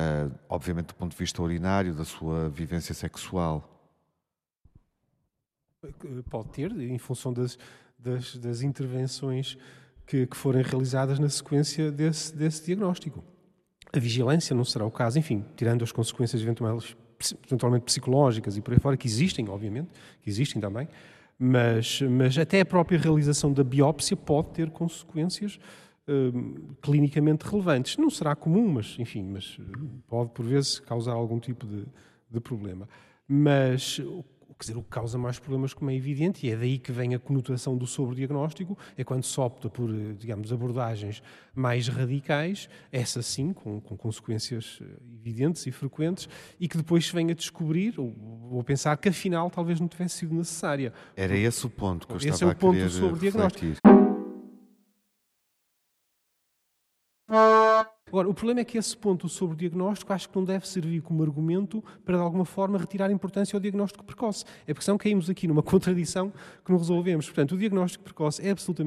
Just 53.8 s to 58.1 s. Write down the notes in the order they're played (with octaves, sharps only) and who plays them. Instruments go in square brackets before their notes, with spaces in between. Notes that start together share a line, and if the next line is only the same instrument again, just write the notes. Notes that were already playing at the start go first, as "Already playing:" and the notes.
[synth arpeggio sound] G3 G#3 B3 D#4 F#4 G4
[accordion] A3